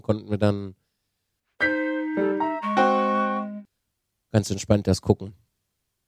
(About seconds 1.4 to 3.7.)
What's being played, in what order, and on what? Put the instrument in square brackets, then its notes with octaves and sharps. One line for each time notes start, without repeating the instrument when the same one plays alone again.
[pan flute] D#4 [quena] C5 [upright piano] G6 B6
[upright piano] G3 [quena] A4
[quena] E5 [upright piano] A#5
[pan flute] G#3 [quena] C#6
[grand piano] C4 F#4 [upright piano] G5